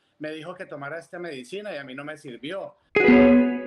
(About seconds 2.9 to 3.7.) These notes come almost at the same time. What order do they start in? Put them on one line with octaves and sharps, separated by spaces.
G#4 F#4 B4 B3 C#5